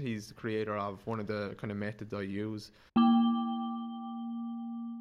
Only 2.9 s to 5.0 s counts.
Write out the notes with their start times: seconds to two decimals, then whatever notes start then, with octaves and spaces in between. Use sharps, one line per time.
2.96 A#3 G5 D6 G7